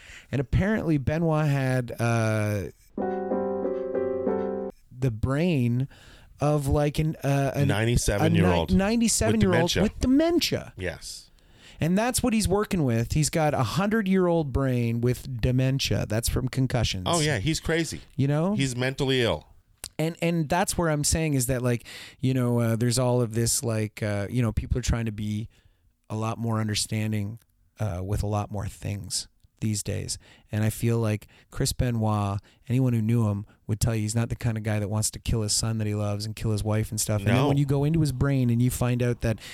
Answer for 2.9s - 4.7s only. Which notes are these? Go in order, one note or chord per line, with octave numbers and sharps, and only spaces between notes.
G3 C4 F#4
G3 C4 F#4
F#3 C4 G4
F#3 C4 G4
G3 C4 F#4 A4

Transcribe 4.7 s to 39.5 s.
the brain of like an uh, an 97-year-old ninety seven with year old with dementia. yes. And that's what he's working with. He's got a hundred year old brain with dementia. That's from concussions. Oh yeah, he's crazy. You know? He's mentally ill. And and that's where I'm saying is that like, you know, uh, there's all of this like uh, you know, people are trying to be a lot more understanding uh, with a lot more things these days. And I feel like Chris Benoit, anyone who knew him would tell you he's not the kind of guy that wants to kill his son that he loves and kill his wife and stuff. And then No. when you go into his brain and you find out that